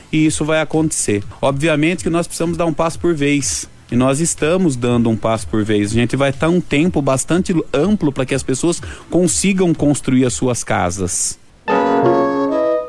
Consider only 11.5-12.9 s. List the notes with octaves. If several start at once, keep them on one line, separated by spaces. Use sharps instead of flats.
F#2 B2 G3 A#3 C#4 G#4 B4 A5
C3 F4 C#5
E4 B4 D#5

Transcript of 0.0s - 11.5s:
E isso vai acontecer. Obviamente que nós precisamos dar um passo por vez. E nós estamos dando um passo por vez. A gente vai estar um tempo bastante amplo para que as pessoas consigam construir as suas casas.